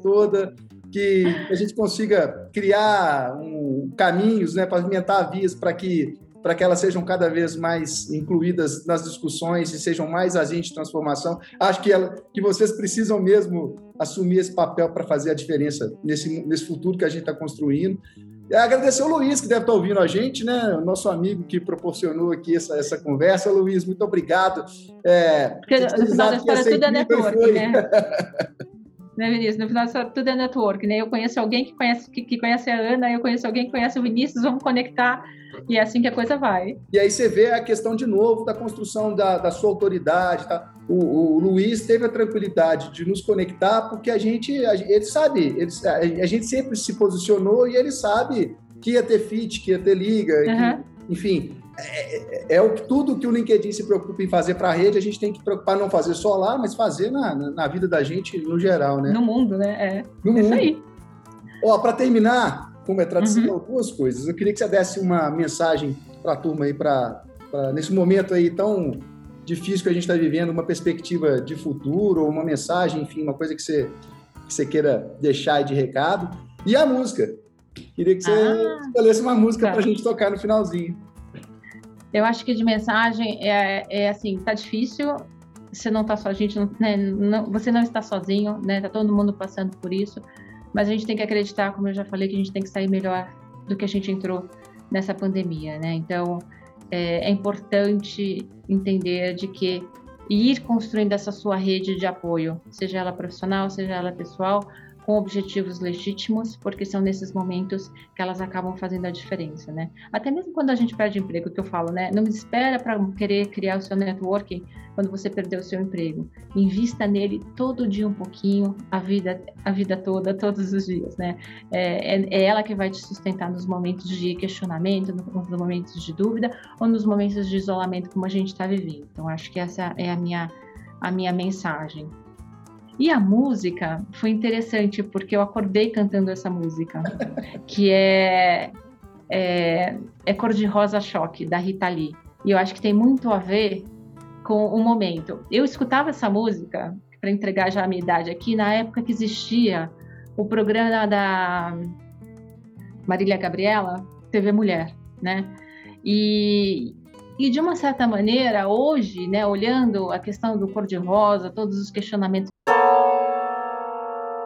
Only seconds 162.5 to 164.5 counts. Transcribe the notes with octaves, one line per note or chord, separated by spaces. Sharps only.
A#3 B3 A4 C#5